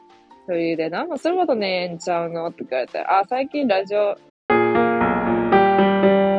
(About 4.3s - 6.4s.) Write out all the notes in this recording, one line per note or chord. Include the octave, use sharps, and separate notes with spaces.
A#2 G#4
A#3
B1
A#2
G3 G4
G3
G3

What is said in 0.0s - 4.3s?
一人で何もすることねえんちゃうのって言われて、あ、最近ラジオ